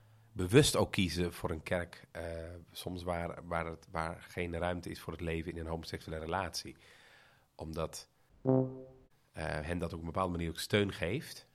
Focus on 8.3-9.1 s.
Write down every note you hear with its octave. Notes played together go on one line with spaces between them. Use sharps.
C3